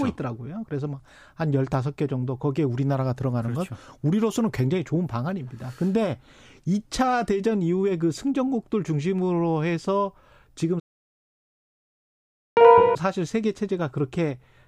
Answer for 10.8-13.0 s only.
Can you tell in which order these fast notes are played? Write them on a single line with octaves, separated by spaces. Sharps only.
A#4 F5 B4